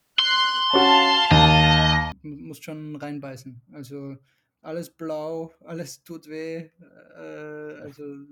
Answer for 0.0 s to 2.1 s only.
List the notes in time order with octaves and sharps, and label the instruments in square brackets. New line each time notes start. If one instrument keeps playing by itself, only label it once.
[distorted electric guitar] C6 [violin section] F#6
[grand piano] C#4 F#4 [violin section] F5 A5
[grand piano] D#2 [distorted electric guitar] D#5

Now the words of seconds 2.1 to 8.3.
musst schon reinbeißen. Also alles blau, alles tut weh. Äh, also